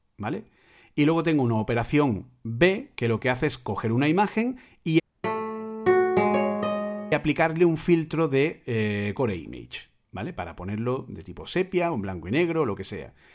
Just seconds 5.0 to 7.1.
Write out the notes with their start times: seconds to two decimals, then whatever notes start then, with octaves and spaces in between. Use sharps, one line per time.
5.24 A3
5.86 F#4
6.17 G#3
6.34 C#5
6.63 D#5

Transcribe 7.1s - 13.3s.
aplicarle un filtro de eh, Core Image, ¿vale? Para ponerlo de tipo sepia, en blanco y negro, lo que sea.